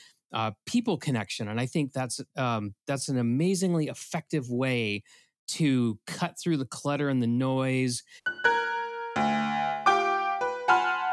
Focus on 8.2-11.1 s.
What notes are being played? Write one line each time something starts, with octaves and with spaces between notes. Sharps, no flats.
F#6
A#4 F#6 G#6
D2
F4 G4 G5 D6
B4
F#5 G#5 A5 B5 C6 F6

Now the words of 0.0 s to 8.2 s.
uh, people connection, and I think that's um, that's an amazingly effective way to cut through the clutter and the noise,